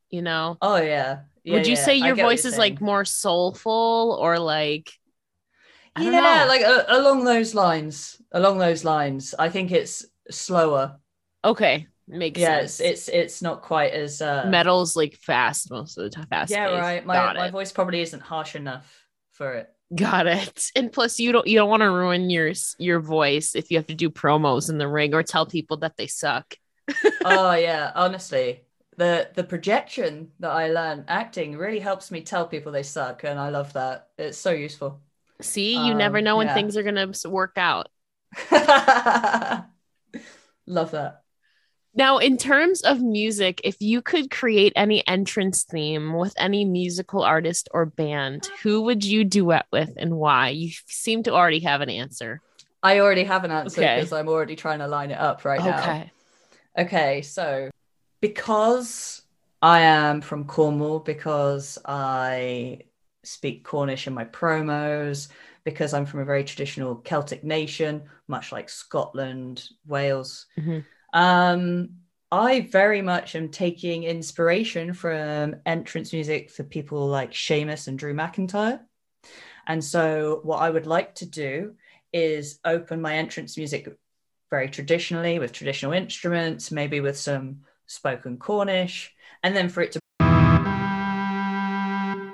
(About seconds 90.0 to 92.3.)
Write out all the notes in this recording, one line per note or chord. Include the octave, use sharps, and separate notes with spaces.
E2 G2 B2 D#3 E3
G3